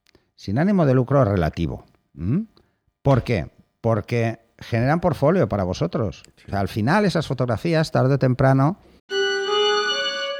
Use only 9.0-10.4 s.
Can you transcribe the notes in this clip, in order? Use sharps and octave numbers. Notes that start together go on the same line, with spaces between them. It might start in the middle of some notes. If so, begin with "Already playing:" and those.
G4 F#6
G#4 D6 F#6
C#5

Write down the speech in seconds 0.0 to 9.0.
sin ánimo de lucro relativo. ¿Por qué? Porque generan portfolio para vosotros. O sea, al final esas fotografías, tarde o temprano,